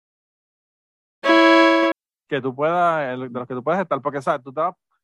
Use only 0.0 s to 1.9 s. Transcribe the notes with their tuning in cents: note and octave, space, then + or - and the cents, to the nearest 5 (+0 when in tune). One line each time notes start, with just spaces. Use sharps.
E4 +0 C#5 +0